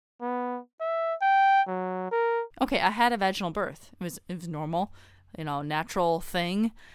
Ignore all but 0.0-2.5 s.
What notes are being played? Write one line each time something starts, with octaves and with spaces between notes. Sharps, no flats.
B3
E5
G5
F#3
A#4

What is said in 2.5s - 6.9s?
Okay, I had a vaginal birth. It was it was normal, you know, natural thing.